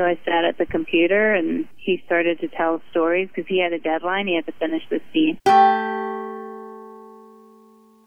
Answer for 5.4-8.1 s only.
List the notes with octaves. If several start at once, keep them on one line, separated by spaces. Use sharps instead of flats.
A3 G4